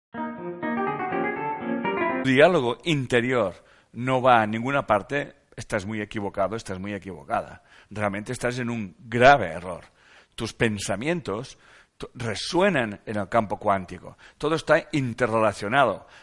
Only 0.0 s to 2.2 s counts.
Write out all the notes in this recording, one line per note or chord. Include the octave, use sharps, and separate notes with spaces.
A#3 D#4
F3
A#3 D#4
G4
D3 G#4
F#4
F3 A#3 C#4 G4
G#4
D3 A4
F3 A#3 C#4
G3 A#4
F4
E4
C4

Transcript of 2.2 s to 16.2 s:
diálogo interior no va a ninguna parte, estás muy equivocado, estás muy equivocada. Realmente estás en un grave error. Tus pensamientos resuenan en el campo cuántico. Todo está interrelacionado.